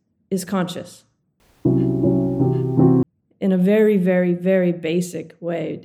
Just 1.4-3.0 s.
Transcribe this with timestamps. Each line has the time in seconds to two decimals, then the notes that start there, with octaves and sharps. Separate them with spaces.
1.65 C2 C3 F#3 C#4 E4
2.03 C2 C3 F#3 C#4 E4
2.39 C3 E3 C4 F#4
2.77 C3 E3 C4 F#4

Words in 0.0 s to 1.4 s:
is conscious